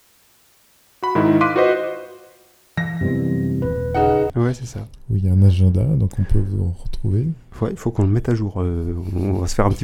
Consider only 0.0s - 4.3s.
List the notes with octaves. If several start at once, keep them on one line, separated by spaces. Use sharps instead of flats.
F#4 B5
G#2 D#3 E4 D#5
F5 C6 D6 F#6 B6 D#7
F4 F#4 B4 C5 D#5
E3 A#6
F#2 C3 E3 G3 B3 C4
D#1 B4
C#3 D#4 F#5